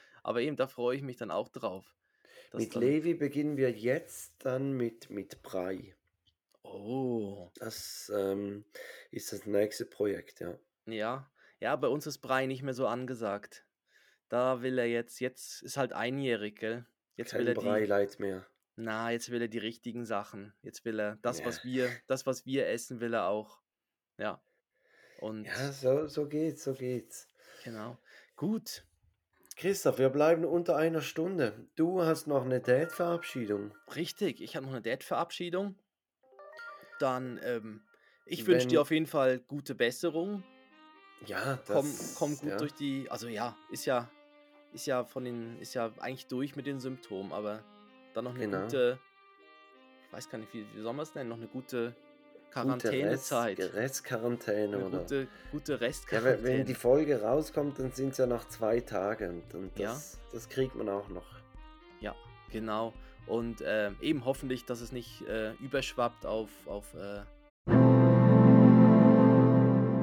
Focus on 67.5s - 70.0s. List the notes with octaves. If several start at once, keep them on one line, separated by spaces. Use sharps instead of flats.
B2 E3 F3 G3 A3 C4